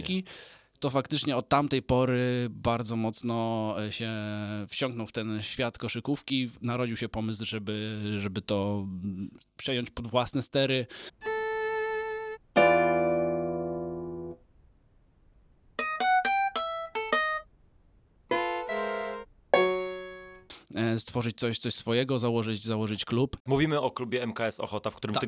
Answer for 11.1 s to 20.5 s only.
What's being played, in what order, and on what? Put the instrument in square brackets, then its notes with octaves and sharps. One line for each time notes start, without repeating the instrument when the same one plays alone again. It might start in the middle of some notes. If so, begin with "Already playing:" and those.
[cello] A4
[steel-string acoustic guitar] E2 E3 F4 D5
[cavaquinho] D#5
F#5
G5
E5
A4
D#5
[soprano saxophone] F4 [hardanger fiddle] A4 [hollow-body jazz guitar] B4
[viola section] G#3 C5 F5 [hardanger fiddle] A#4 [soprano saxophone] E5
[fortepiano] F#3 C#5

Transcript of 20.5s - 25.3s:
e, stworzyć coś, coś swojego, założyć, założyć klub. Mówimy o klubie MKS Ochota, w którym ty Tak.